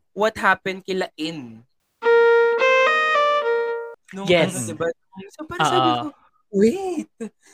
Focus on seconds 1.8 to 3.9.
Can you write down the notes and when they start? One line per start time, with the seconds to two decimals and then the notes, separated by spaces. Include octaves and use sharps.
2.02 A#4
2.59 C5
2.87 D#5
3.15 D5
3.43 A#4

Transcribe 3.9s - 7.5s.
nung Yes. ano 'di ba so parang sabi Oo. ko wait